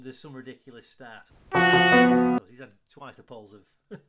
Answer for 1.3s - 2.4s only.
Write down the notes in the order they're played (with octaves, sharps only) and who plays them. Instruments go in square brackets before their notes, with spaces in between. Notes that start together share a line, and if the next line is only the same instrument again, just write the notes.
[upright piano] F3 [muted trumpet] F#4
[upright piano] F3
B3
F#4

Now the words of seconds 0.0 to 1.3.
There's some ridiculous stat.